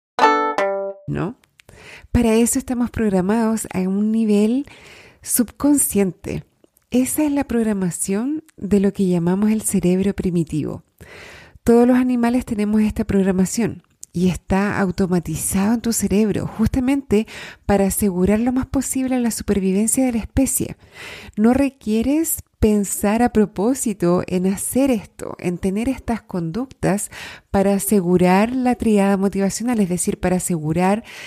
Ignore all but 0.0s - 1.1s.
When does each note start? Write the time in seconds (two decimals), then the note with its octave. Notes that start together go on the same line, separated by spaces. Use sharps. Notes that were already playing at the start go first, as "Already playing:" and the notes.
0.19 B3 D4 A4
0.58 G3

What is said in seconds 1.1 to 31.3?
¿no? Para eso estamos programados a un nivel subconsciente. Esa es la programación de lo que llamamos el cerebro primitivo. Todos los animales tenemos esta programación y está automatizado en tu cerebro justamente para asegurar lo más posible la supervivencia de la especie. No requieres pensar a propósito en hacer esto, en tener estas conductas para asegurar la triada motivacional, es decir, para asegurar